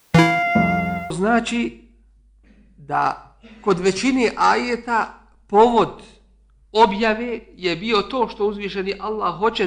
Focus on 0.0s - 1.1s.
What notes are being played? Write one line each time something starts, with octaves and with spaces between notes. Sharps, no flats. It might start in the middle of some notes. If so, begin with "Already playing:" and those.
E3 E4 F5
C2 F2